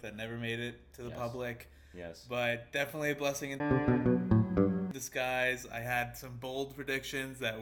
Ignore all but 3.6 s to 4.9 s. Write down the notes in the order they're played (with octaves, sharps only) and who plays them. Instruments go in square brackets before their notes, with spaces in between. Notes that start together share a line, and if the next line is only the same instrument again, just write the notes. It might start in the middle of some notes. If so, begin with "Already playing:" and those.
Already playing: [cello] D3
[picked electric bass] C3
B2
[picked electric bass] B2 [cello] F#3
[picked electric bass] A2
G2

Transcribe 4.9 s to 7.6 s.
disguise. I had some bold predictions that